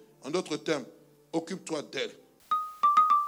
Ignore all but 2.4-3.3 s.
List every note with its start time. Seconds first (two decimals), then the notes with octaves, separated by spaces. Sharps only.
2.51 D#6
2.83 D6
2.97 D#6
3.10 D6